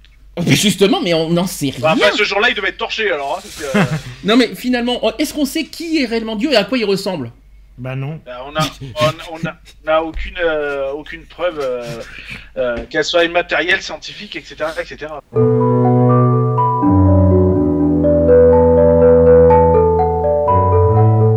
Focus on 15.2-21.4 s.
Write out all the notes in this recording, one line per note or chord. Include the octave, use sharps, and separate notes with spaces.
B2 A4
B5
F#5
D6
A4
B5
F#2 D4
D5
F#4
E2 D4
D4
D5
B4
A5
D5
B4
B4
A5
A4
F#5
D5
F#2 B5
A4
A2
F#5
A4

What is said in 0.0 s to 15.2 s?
Mais justement, mais on n'en sait Enfin, rien. après, ce jour-là, il devait être torché, alors. hein, que, euh, Non, mais finalement, est-ce qu'on sait qui est réellement Dieu et à quoi il ressemble? Bah non. bah, on a, on, on a, on a aucune, euh, aucune preuve euh, euh, qu'elle soit immatérielle, scientifique, etc., etc.